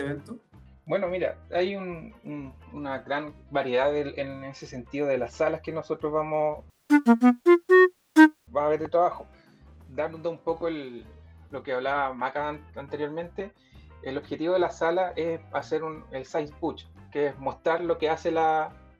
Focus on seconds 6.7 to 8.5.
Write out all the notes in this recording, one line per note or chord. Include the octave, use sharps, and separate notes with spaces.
D4
A#3
B3
F4
F#4
D#4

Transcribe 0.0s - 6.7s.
evento? Bueno, mira, hay una gran variedad en ese sentido de las salas que nosotros vamos,